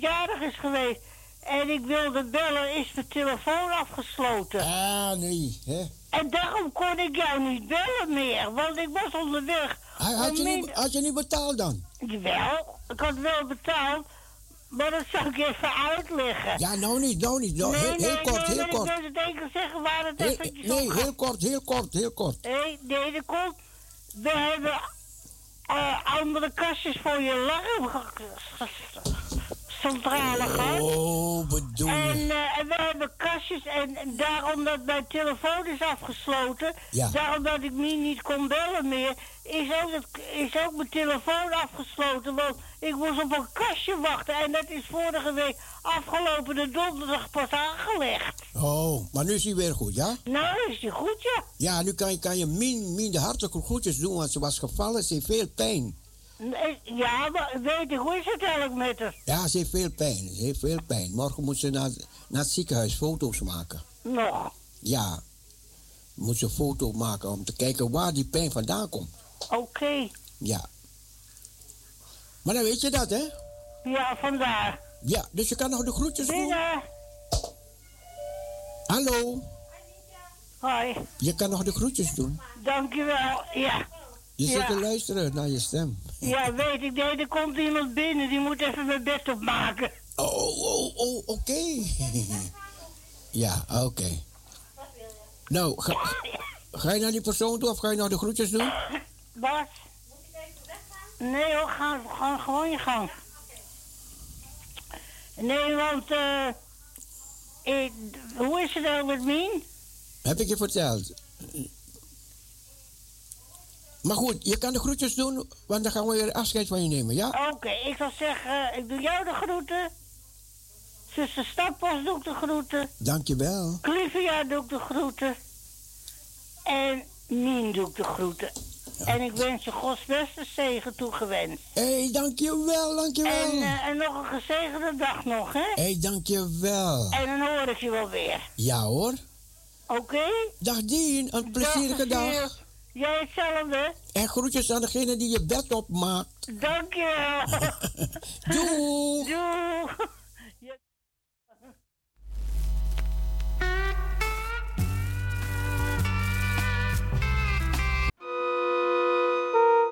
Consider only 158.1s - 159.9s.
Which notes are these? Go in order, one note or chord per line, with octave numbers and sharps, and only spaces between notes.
F4 B4 D#6
A#4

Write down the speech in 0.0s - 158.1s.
jarig is geweest. En ik wilde bellen, is mijn telefoon afgesloten. Ah, nee, hè? En daarom kon ik jou niet bellen meer, want ik was onderweg. Had, had, je niet, had je niet betaald dan? Jawel, ik had wel betaald, maar dat zal ik even uitleggen. Ja, nou niet, nou niet. Nou, heel, heel kort, nee, heel maar kort. Ik wil het één keer zeggen waar het Heel- eventjes nee, heel kort, heel kort, heel kort. Nee, nee, dat komt. We hebben eh, andere kastjes voor je gehad. Oh, bedoel En, je. en we hebben kastjes en daarom dat mijn telefoon is afgesloten, Ja. daarom dat ik me niet kon bellen meer, is ook, het, is ook mijn telefoon afgesloten. Want ik moest op een kastje wachten en dat is vorige week afgelopen de donderdag pas aangelegd. Oh, maar nu is hij weer goed, ja? Nou, is die goed, ja. Ja, nu kan je, kan je Mien, Mien de hartelijke groetjes doen, want ze was gevallen. Ze heeft veel pijn. Ja, maar weet ik, hoe is het eigenlijk met haar? Ja, ze heeft veel pijn. Ze heeft veel pijn. Morgen moet ze naar, naar het ziekenhuis foto's maken. Nog. Ja. Moet ze een foto maken om te kijken waar die pijn vandaan komt. Oké. Ja. Maar dan weet je dat, hè? Ja, vandaar. Ja, dus je kan nog de groetjes doen. Binnen. Hallo. Hoi. Je kan nog de groetjes doen. Dankjewel. Ja. Je zit Ja. te luisteren naar je stem. Ja, weet ik. Nee, er komt iemand binnen. Die moet even mijn bed opmaken. Oh, oh, oh, oké. ja, oké. Nou, ga, ga je naar die persoon toe of ga je nog de groetjes doen? Bas? Nee hoor, ga, ga gewoon je gang. Nee, want... eh ik, hoe is het nou met Mien? Heb ik je verteld. Maar goed, je kan de groetjes doen, want dan gaan we weer afscheid van je nemen, ja? Oké, ik zal zeggen, ik doe jou de groeten. Zuster Stappas doe ik de groeten. Dankjewel. Clivia doe ik de groeten. En Mien doe ik de groeten. En ik wens je Gods beste zegen toegewenst. Hé, hey, dankjewel, dankjewel. En, eh, en nog een gezegende dag nog, hè? Hé, hey, dankjewel. En dan hoor ik je wel weer. Ja hoor. Oké? Dag Dien, een plezierige Dag, dag. Jij hetzelfde. En groetjes aan degene die je bed opmaakt. Dankjewel. Doei. Doeg. Ja.